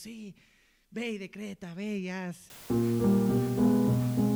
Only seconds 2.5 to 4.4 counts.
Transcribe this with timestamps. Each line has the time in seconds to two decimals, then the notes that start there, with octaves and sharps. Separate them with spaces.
2.70 A#2
3.00 G3 A#3
3.29 B2 G4
3.57 G#3 B3
3.87 B2
4.17 G#3 C4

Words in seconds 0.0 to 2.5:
sí, ve y decreta, ve y haz,